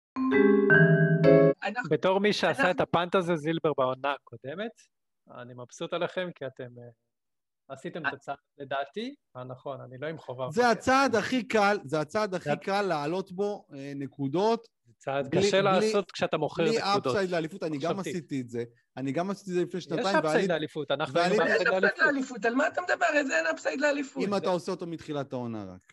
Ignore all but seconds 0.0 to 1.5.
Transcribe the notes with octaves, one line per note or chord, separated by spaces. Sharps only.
C4
G#3 C#4 G4 G#4
D#3 E3
C#4 E4 G#4 C5 C#5 E5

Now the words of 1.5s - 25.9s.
בתור מי שעשה את הפאנט הזה, זילבר, בעונה הקודמת, אני מבסוט עליכם, כי אתם אה, עשיתם את הצעד, לדעתי, הנכון, אני לא עם חובה. זה הצעד הכי קל, זה הצעד הכי קל לעלות בו אה, נקודות, זה צעד בלי- קשה בלי- לעשות כשאתה מוכר בלי נקודות. אפסייד לאליפות, אני גם. עשיתי את זה. אני גם עשיתי את זה לפני יש שנתיים, upside ועליתי- לאליפות, אנחנו אין ב upside upside לאליפות. על מה אתה מדבר? איזה אין upside לאליפות? אם אתה עושה אותו מתחילת העונה רק.